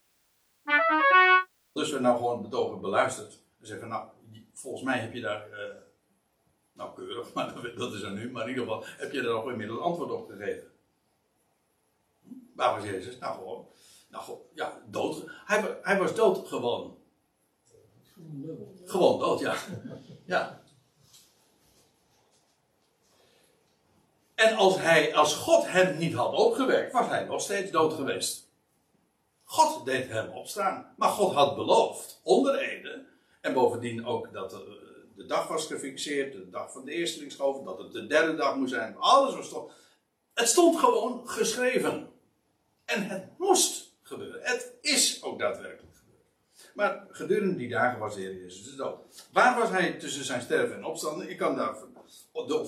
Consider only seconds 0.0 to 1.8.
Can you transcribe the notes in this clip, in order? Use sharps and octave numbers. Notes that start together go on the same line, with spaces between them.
D4
E5
D#4
C#5
F#4